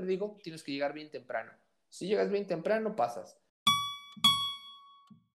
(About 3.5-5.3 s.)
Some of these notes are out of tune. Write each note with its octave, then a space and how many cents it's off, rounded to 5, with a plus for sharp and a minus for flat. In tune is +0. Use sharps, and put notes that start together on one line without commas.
C#6 +45
C#6 +15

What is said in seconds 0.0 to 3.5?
le digo, tienes que llegar bien temprano. Si llegas bien temprano, pasas.